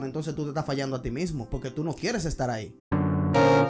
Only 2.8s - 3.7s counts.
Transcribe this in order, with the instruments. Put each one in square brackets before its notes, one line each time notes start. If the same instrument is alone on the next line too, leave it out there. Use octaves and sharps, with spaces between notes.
[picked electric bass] F#2 D3
[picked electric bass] A#2 D3 [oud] F3 [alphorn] C#4 [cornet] A#4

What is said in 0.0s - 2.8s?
Entonces tú te estás fallando a ti mismo, porque tú no quieres estar ahí.